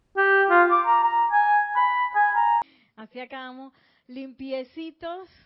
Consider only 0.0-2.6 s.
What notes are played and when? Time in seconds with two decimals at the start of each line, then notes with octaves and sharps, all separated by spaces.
0.17 G4
0.50 F4
0.71 D6
0.87 A#5
1.03 A#5
1.31 G#5
1.76 B5
2.15 G#5
2.36 A#5